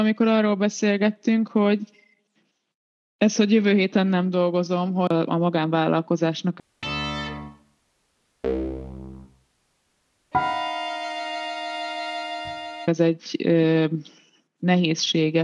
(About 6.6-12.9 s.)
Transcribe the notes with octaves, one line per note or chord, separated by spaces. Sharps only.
D2 A4
C2
D#4 F5 F#5 B5 F6